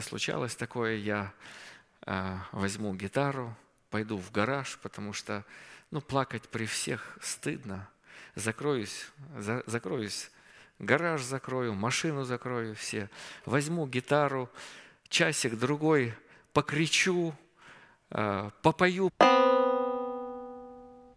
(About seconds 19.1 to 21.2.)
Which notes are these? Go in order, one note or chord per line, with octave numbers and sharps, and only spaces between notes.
B3 C4